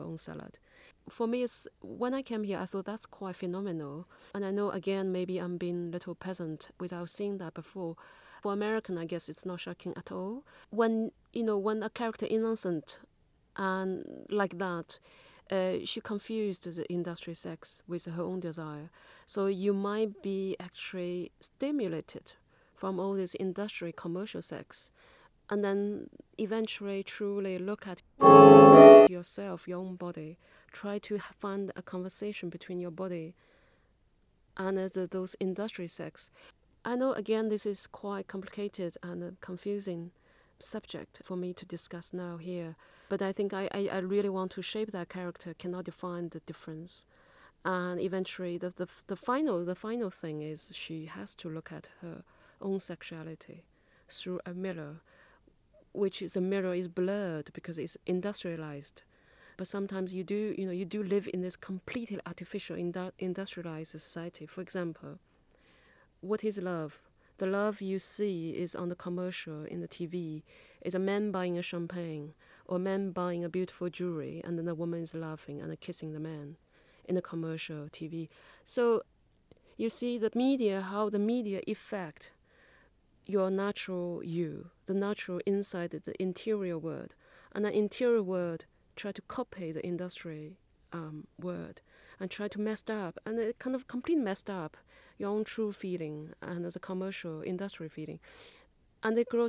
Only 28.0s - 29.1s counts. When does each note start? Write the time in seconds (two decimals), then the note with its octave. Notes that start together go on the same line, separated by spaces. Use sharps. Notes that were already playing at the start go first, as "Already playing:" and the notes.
28.21 G#1 F3 C#4 G#4 A4 G5 C#6
28.71 D4 G#4 B4 D#5 E5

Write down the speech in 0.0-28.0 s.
own salad. For me, it's, when I came here, I thought that's quite phenomenal. And I know, again, maybe I'm being a little peasant without seeing that before. For American, I guess it's not shocking at all. When you know, when a character innocent and like that, uh, she confused the industry sex with her own desire. So you might be actually stimulated from all this industry commercial sex, and then eventually truly look at